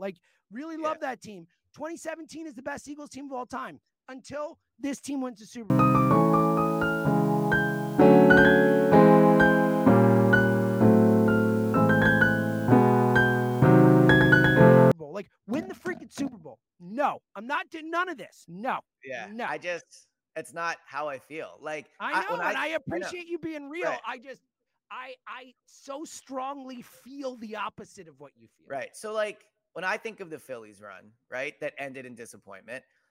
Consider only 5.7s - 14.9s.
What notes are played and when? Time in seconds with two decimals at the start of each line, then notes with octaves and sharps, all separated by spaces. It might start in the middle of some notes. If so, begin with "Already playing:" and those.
Already playing: C3 D#3 G3 C4
5.79 D#6
5.95 D6
6.10 E3 A3 C#4 C#6
6.33 D6
6.57 D#6
6.81 F6
7.05 C#3 E3 G#3
7.52 G6
7.98 D3 F#3 A3 C#4
8.30 F#6
8.37 G6
8.45 G#6
8.92 E3 G#3 C4
9.40 G6
9.86 A#2 G3 A#3 C#4
10.33 F#6
10.81 A2 F#3 A3 C4
11.28 F6
11.74 A2 E3 G#3 C4 E6
11.89 G6
12.02 G#6
12.05 G6
12.21 F#6
12.68 B2 G#3 B3
13.16 G6
13.62 C3 D#3 F#3
14.09 G#6
14.21 G#6
14.32 F#6
14.44 G#6
14.56 C3 F3 A3 C4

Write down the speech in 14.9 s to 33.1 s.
Bowl. Like, win the freaking Super Bowl. No, I'm not doing none of this. No. yeah. No. I just it's not how I feel. Like I know, when and I, know. appreciate you being real. Right. I just I I so strongly feel the opposite of what you feel. Right. So like when I think of the Phillies run, right, that ended in disappointment,